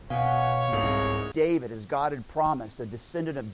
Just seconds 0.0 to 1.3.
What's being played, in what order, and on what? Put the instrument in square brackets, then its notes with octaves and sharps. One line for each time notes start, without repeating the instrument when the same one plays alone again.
[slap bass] B2 [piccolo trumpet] C#5 [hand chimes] F5 [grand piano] F#5 G#5
[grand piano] C2 C3 F7 [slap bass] G#2